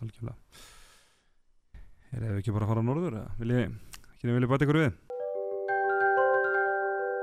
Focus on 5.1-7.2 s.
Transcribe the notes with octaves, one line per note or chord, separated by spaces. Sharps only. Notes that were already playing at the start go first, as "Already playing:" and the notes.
Already playing: B4 G5
D5
G4
G4
G4 G5 G6
G4
F6
G4 G5 G6
C5 D5 C6
G4 G6
F6
G4 G5 G6
D5
G4
B4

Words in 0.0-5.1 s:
Algjörlega Er ef ekki bara að fara á norður ekki vilja bæta ykkur við?